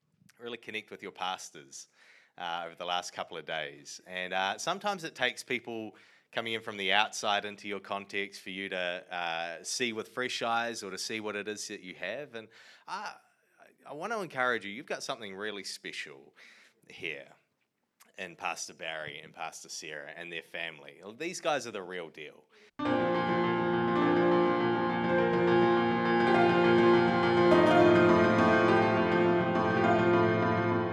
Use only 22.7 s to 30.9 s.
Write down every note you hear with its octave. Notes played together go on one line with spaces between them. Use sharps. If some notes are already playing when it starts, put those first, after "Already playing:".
D4
A#2 C4
F3
A#2
F3
A#2
F3
A#2
F3
D4
A#2 C4
F3
A#2
F3
A#2
F3
A#2
F3
C5
A#2 A#4
F3
A#2
F3
A#2
F3
A#2
F3
G4
A#2 F4
F3
A#2
F3
A#2
F3
A#2
F3
A2 D#4
F3 D#4 F4
A2
F3
A2
F3
A2
F3
A2 G4
F3
A2
F3
A2
F3
A2
F3
G4
A2 F4
F3
A2
F3
A2
F3
A2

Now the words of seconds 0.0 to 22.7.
really connect with your pastors uh, over the last couple of days. And uh, sometimes it takes people coming in from the outside into your context for you to uh, see with fresh eyes or to see what it is that you have. And I, I want to encourage you, you've got something really special here in Pastor Barry and Pastor Sarah and their family. These guys are the real deal.